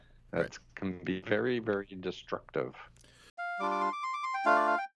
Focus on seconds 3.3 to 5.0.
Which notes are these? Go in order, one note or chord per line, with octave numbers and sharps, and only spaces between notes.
F5
G3 D4 F4 D6
D6
C6
D6
C6
D6
C6
G5
A3 D4 F4 F5
D5
F5
G5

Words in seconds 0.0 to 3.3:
that right. can be very, very destructive.